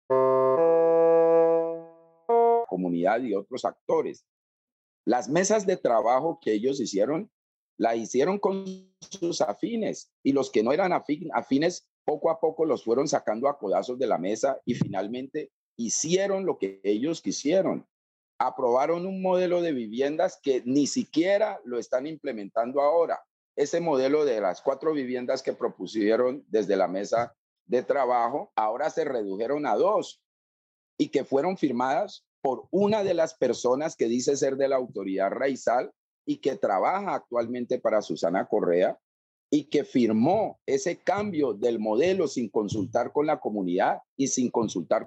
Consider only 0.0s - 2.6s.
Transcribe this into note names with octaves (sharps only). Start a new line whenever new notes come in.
C3
E3
A#3